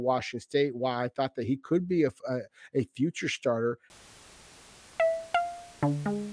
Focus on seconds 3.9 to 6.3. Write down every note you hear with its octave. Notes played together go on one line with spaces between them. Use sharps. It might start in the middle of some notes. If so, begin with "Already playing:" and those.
E5
F5
D3
G#3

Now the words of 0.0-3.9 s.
Washington State. Why I thought that he could be a, a, a future starter.